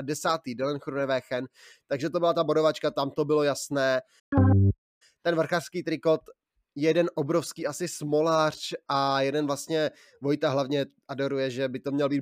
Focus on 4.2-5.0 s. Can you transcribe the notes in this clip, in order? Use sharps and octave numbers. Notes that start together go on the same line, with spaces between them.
C#4
G2 C4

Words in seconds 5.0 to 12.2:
Ten vrchařský trikot jeden obrovský asi smolář a jeden vlastně Vojta hlavně adoruje, že by to měl být